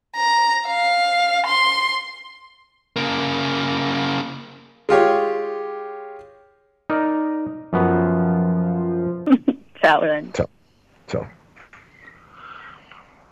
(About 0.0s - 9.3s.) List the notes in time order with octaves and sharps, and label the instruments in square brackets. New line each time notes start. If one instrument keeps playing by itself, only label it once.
[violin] A#5
F5
C6
[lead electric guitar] C#3 A#3
[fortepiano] G#3 F4 G4 C#5
[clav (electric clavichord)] D#4 A#4 D5
[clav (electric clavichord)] F#2 B3 [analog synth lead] F3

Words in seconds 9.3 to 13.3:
chao, Chao. Chao.